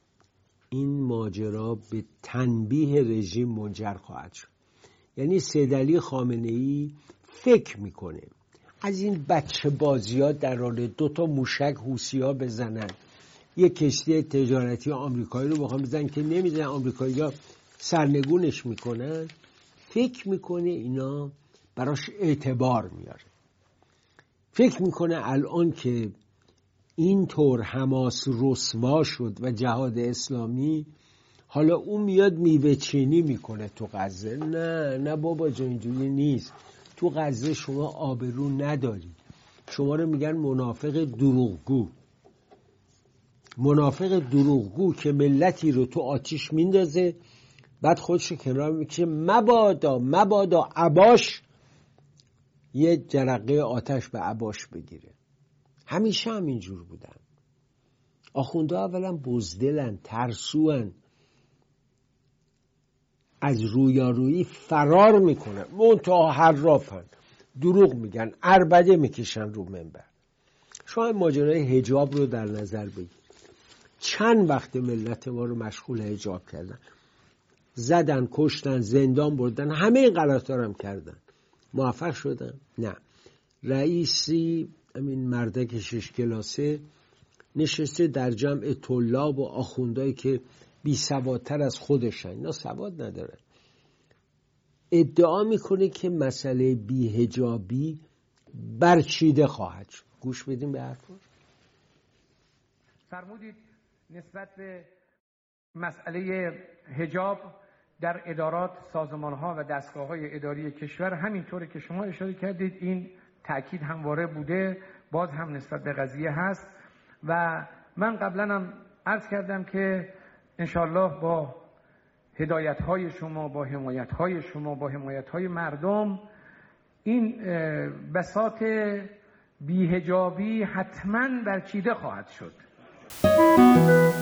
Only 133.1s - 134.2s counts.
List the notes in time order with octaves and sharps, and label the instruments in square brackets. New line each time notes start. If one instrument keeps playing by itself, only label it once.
[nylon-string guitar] C#5 D#5
[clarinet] E4
[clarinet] B3 [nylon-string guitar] F#4
[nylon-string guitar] E3
[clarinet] B4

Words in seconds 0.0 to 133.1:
این ماجرا به تنبیه رژیم منجر خواهد شد. یعنی سیدلی خامنه ای فکر می‌کنه. از این بچه بازیات در حال دو تا موشک حوسی ها بزنن. یه کشتی تجارتی آمریکایی رو بخوام بزنن که نمی‌دونن آمریکایی ها سرنگونش می‌کنن. فکر می‌کنه اینا براش اعتبار میاره. فکر می‌کنه الان که اینطور حماس رسوا شد و جهاد اسلامی حالا اون میاد میوه چینی می‌کنه تو غزه. نه نه بابا جا اینجوری نیست. تو غزه شما آبرو نداری شما رو میگن منافق دروغگو. منافق دروغگو که ملتی رو تو آتیش میندازه بعد خودش کنار می‌کشه. مبادا مبادا عباش یه جرقه آتش به عباش بگیره. همیشه هم اینجور بودن. آخونده اولا بزدلن ترسوان. از رویارویی فرار می‌کنن منتها حرافن. دروغ میگن. اربده می‌کشن رو منبر. شما ماجرای هجاب رو در نظر بگیر چند وقت ملت ما رو مشغول هجاب کردن. زدن کشتن زندان بردن. همه این غلطا هم کردن. موفق شدن؟ نه. رئیسی همین مردک شش کلاسه نشسته در جمع طلاب و آخوندهایی که بی سوادتر از خودشن. اینا سواد نداره. ادعا می‌کنه که مسئله بیهجابی برچیده خواهد شد. گوش بدیم به حرف فرمودید نسبت به مسئله هجاب در ادارات سازمان ها و دستگاه های اداری کشور همینطوری که شما اشاره کردید این تاکید همواره بوده باز هم نسبت به قضیه هست. و من قبلا هم عرض کردم که انشالله با هدایت های شما با حمایت های شما با حمایت های مردم این بساط بیهجابی حتما برچیده خواهد شد.